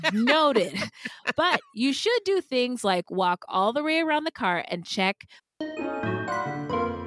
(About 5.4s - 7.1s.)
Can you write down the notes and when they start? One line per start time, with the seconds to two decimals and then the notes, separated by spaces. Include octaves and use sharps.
5.60 D#4
5.77 C#4 D#4 A4 D#6
6.03 A2 F#3 G6
6.28 D5 F5 F#5 B5 C6
6.46 D3
6.69 F2 A#3 B4 C6